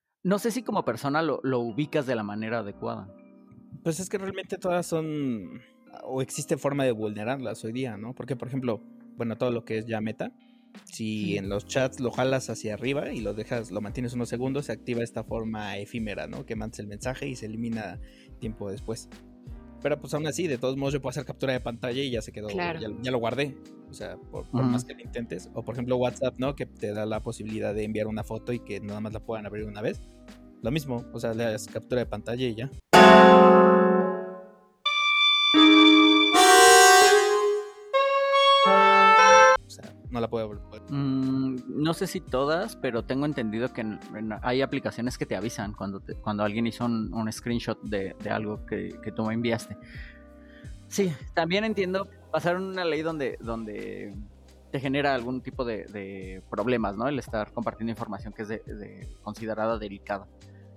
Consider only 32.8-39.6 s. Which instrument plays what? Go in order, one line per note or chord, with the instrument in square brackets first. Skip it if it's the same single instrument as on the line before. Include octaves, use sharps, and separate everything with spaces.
[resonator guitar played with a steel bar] F#3 G#3 A3 C4
[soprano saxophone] D6
[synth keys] D#4 E4 G#4
[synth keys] E4 A#4 C6 [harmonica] F#4 G4
[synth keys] G#4 C6
[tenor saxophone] C#5
[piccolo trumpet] C#6
[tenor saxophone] G3 [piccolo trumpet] A4
[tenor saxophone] C5